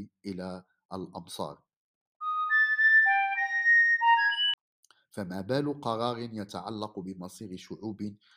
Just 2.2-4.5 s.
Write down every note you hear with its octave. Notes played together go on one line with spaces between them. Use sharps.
D#6
A6
A6
G5
A#6
A#5
G#6
F#7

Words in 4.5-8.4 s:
فما بال قرار يتعلق بمصير شعوب